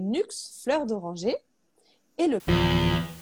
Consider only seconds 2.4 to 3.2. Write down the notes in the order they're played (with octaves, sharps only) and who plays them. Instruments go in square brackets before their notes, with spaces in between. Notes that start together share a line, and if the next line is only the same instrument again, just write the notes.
[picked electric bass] D1 F3 [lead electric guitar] E2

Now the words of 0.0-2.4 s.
Nux fleur d'oranger. Et le